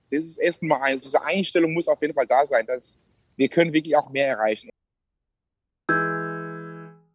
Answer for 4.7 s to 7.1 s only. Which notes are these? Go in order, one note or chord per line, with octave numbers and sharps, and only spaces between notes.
E3 G#3 E6 G6 G#6